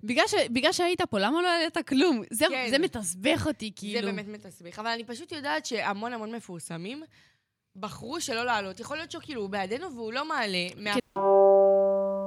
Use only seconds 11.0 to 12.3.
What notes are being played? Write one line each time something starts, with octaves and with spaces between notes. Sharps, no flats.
G3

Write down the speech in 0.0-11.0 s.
בגלל, ש, בגלל שהיית פה, למה לא העלית כלום? זה, כן. זה מתסבך אותי, כאילו. זה באמת מתסביך. אבל אני פשוט יודעת שהמון המון מפורסמים בחרו שלא לעלות. יכול להיות שהוא כאילו בעדנו והוא לא מעלה, מהפחד...